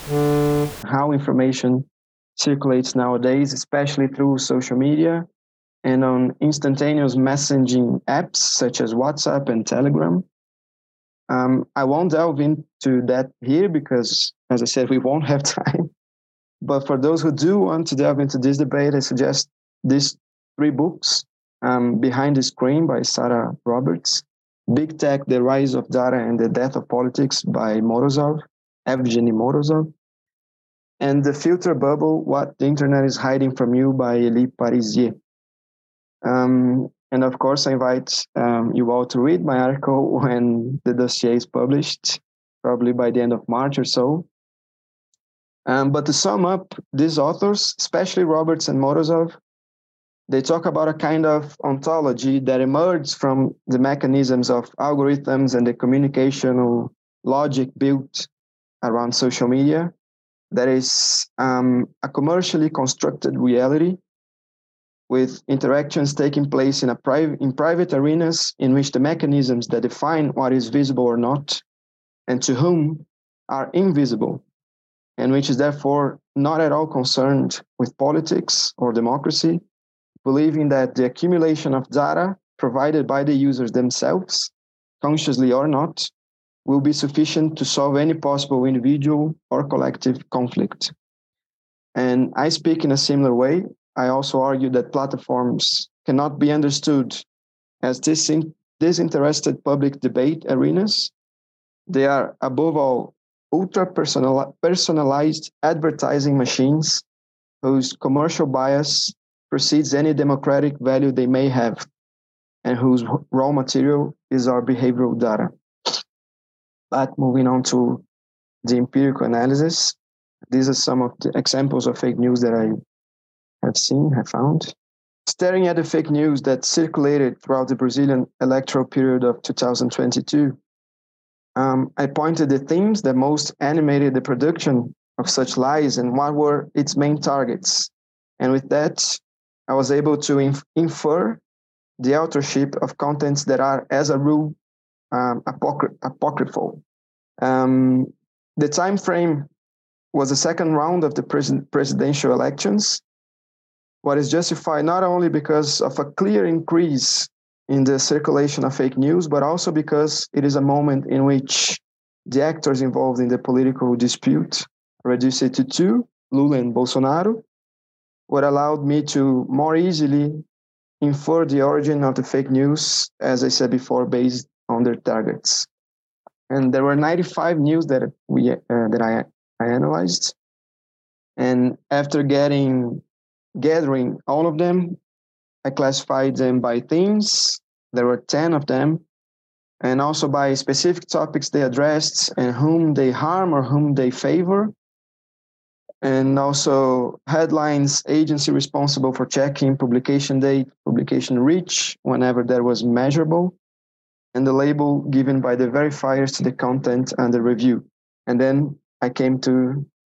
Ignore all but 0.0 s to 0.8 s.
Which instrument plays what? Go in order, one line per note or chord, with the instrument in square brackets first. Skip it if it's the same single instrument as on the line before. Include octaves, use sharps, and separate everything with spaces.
[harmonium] D3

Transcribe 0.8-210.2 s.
how information circulates nowadays, especially through social media and on instantaneous messaging apps such as WhatsApp and Telegram. Um, I won't delve into that here because, as I said, we won't have time. But for those who do want to delve into this debate, I suggest these three books um, Behind the Screen by Sarah Roberts, Big Tech, The Rise of Data and the Death of Politics by Morozov, Evgeny Morozov, and The Filter Bubble What the Internet is Hiding from You by Elie Parissier. Um, and of course, I invite um, you all to read my article when the dossier is published, probably by the end of March or so. Um, but to sum up, these authors, especially Roberts and Morozov, they talk about a kind of ontology that emerged from the mechanisms of algorithms and the communicational logic built around social media. That is um, a commercially constructed reality with interactions taking place in a private in private arenas in which the mechanisms that define what is visible or not and to whom are invisible and which is therefore not at all concerned with politics or democracy believing that the accumulation of data provided by the users themselves, consciously or not, will be sufficient to solve any possible individual or collective conflict. And I speak in a similar way. I also argue that platforms cannot be understood as disinterested public debate arenas. They are, above all, ultra personalized advertising machines whose commercial bias precedes any democratic value they may have, and whose raw material is our behavioral data. But moving on to the empirical analysis, these are some of the examples of fake news that I have seen, have found. Staring at the fake news that circulated throughout the Brazilian electoral period of 2022, um, I pointed the themes that most animated the production of such lies and what were its main targets. And with that, I was able to inf- infer the authorship of contents that are, as a rule, um, apocry- apocryphal. Um, the time frame was the second round of the pres- presidential elections. What is justified not only because of a clear increase in the circulation of fake news, but also because it is a moment in which the actors involved in the political dispute reduce it to two, Lula and Bolsonaro, what allowed me to more easily infer the origin of the fake news, as I said before, based on their targets. And there were 95 news that we uh, that I, I analyzed, and after getting gathering all of them, I classified them by themes. There were 10 of them, and also by specific topics they addressed and whom they harm or whom they favor and also headlines agency responsible for checking publication date publication reach whenever that was measurable and the label given by the verifiers to the content under review. And then i came to